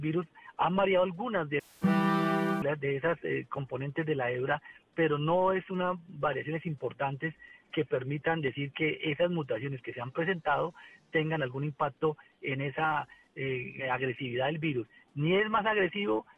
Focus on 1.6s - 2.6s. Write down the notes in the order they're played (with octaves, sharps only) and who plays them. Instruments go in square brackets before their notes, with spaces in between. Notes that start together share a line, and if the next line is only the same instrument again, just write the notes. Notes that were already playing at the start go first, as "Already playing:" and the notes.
[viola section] E3 G4 [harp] G3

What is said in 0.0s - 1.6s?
virus, han variado algunas de,